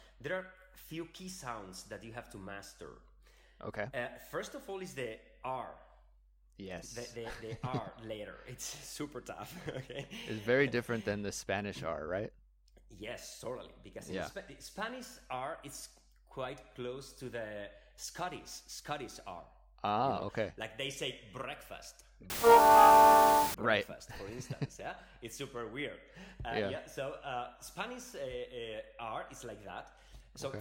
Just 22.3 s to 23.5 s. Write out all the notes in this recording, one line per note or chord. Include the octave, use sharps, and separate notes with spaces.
A3 A#3 D4 G4 A#4
G#4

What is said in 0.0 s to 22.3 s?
there are few key sounds that you have to master. Okay. Uh, first of all, is the R. Yes. The, the, the R later. It's super tough. okay. It's very different than the Spanish R, right? Yes, totally. Because Yeah. the Spanish R is quite close to the Scottish Scottish R. Ah, okay. Like they say breakfast, Right.